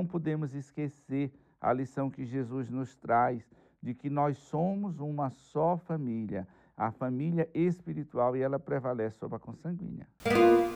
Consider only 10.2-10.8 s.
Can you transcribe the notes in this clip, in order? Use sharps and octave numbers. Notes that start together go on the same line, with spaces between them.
A#3 B3 F4